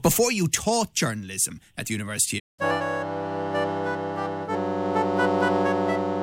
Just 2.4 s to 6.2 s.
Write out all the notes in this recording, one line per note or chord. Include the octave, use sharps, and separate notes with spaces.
G2 E3 G3 C#5
D5
C#5
D5
B4
G4
G2 F#3 A4
A4
B4
B4
C#5
E5